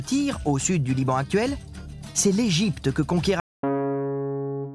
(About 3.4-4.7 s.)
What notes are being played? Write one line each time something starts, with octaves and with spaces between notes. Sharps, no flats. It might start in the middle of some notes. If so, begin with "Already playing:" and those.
C#3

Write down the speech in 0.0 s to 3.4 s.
Tyr, au sud du Liban actuel, c'est l'Égypte que conquiert